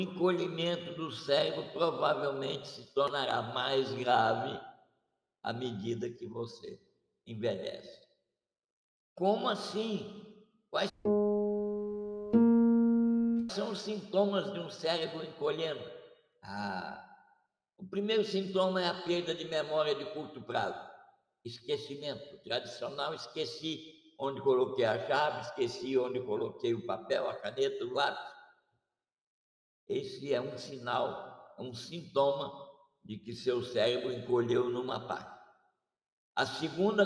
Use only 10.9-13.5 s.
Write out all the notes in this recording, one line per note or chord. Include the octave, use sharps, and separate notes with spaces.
G#3
A#3